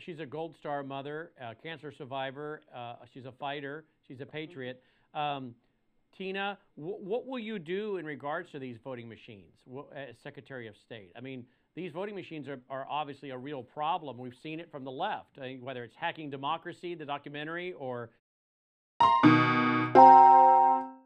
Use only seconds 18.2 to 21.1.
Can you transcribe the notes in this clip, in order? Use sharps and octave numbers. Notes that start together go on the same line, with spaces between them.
A#5 C6
B2 D#3
C4 F#4 G5 A#5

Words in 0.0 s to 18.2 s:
she's a Gold Star mother, a cancer survivor. Uh, she's a fighter. She's a patriot. Um, Tina, what will you do in regards to these voting machines as Secretary of State? I mean, these voting machines are, are obviously a real problem. We've seen it from the left, I mean, whether it's Hacking Democracy, the documentary, or